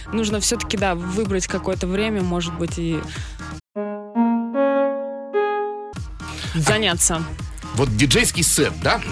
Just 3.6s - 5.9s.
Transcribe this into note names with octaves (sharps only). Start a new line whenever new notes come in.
G#3
A#3
C#4
G#4